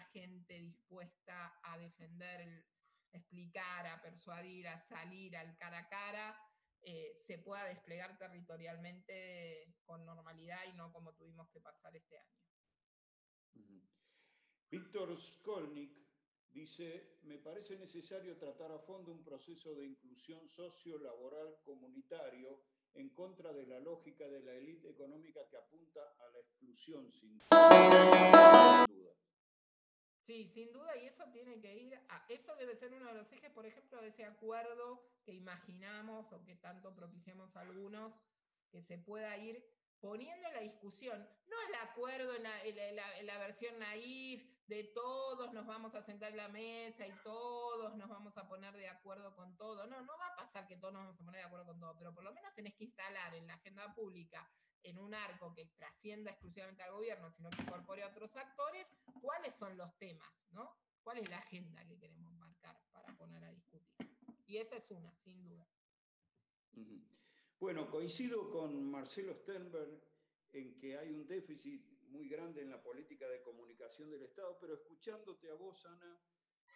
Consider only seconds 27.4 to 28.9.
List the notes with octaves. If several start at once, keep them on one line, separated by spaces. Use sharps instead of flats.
E4
F#3
F#3
F#3
E4
B3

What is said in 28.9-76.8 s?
duda. Sí, sin duda, y eso tiene que ir a, eso debe ser uno de los ejes, por ejemplo, de ese acuerdo que imaginamos o que tanto propiciamos algunos, que se pueda ir poniendo en la discusión, no el acuerdo en la, versión naif de todos nos vamos a sentar en la mesa y todos nos vamos a poner de acuerdo con todo. No, no va a pasar que todos nos vamos a poner de acuerdo con todo, pero por lo menos tenés que instalar en la agenda pública en un arco que trascienda exclusivamente al gobierno, sino que incorpore a otros actores, cuáles son los temas, ¿no? ¿Cuál es la agenda que queremos marcar para poner a discutir? Y esa es una, sin duda. Bueno, coincido con Marcelo Sternberg en que hay un déficit muy grande en la política de comunicación del Estado, pero escuchándote a vos, Ana,